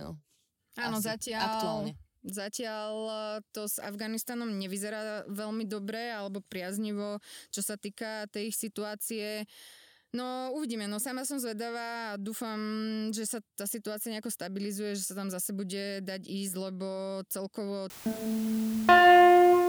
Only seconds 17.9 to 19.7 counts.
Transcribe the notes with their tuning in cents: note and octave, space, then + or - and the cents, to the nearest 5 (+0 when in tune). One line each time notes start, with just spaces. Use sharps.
A3 +5
F4 +25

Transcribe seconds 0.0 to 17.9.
No. Áno, Asi zatiaľ. Aktuálne. Zatiaľ to s Afganistanom nevyzerá veľmi dobre alebo priaznivo, čo sa týka tej ich situácie. Uh, No uvidíme, no sama som zvedavá a dúfam, že sa tá situácia nejako stabilizuje, že sa tam zase bude dať ísť, lebo celkovo